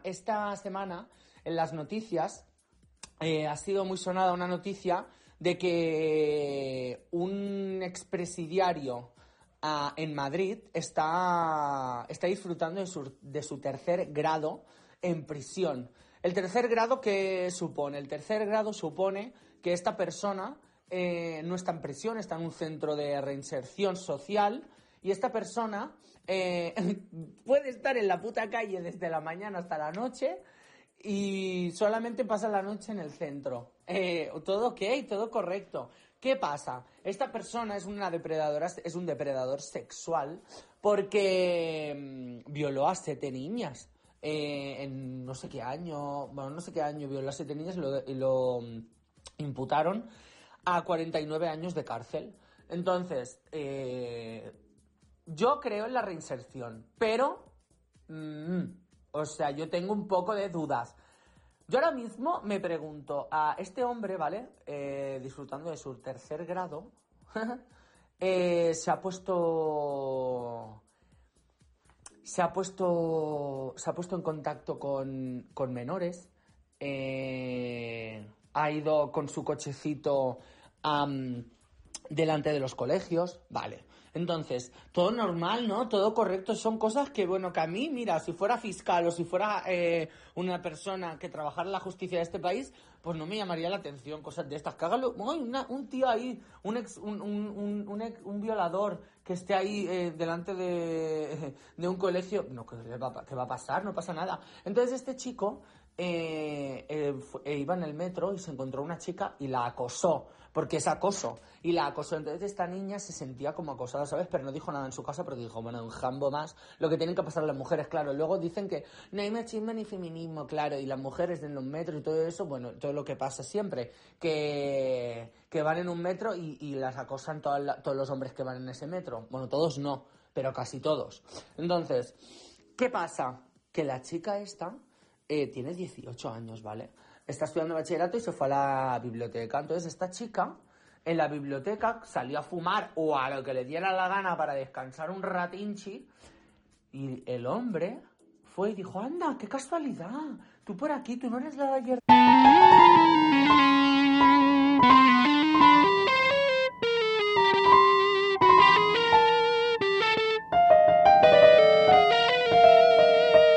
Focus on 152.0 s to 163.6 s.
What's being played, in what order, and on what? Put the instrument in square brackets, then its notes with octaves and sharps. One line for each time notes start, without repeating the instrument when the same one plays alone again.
[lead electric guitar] B3 [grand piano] A5
[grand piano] A#5
[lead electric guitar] C4
[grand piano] G#5
[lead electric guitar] F#4 [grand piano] A5
[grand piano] A#5
[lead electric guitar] F4 [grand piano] B5
[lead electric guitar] E4
D#4
C#4
[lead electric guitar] D4 [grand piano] C6
[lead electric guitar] C#4
[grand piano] B5
[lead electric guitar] B3 [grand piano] B5
[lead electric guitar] C4 [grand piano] C6
[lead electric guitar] B3
D4
D#4
[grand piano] C6
[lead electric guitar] D4 [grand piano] B5
[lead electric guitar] G4
C5
C#5
C5
A#4
A4
G#4
[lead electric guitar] G4 [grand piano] A#5
[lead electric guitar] G4
[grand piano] B5
C6
[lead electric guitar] F#4 [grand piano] B5
[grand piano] C6
[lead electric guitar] G4 [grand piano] B5
[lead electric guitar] G#4
A#4
[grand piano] A5
[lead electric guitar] G4
A4
A4
[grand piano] F5
D#5
F5
G5
[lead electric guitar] B4 [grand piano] D#5
[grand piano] D5
D#5
[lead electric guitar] A4
[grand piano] F#5
[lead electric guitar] G#4 [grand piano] F5
[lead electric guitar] A#4
B4
A#4
[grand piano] F5
E5
D#5
D#5